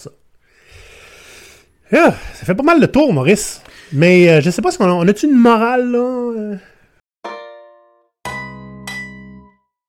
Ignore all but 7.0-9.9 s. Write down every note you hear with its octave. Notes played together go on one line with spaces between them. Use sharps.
F4 A#4 D5
C2 G#3 B4 B5
B5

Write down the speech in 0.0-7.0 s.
ça. Ah, ça fait pas mal de tour, Maurice. Mais euh, je sais pas si on a, on a-tu une morale là, euh,